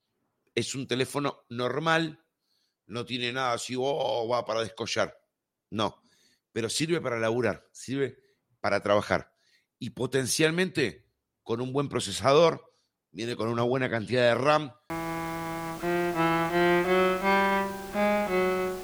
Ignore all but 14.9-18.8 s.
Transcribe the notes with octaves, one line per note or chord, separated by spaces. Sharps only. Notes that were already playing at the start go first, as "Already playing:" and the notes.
Already playing: E3
F3
E3
F3
F#3
G3
G#3
F#3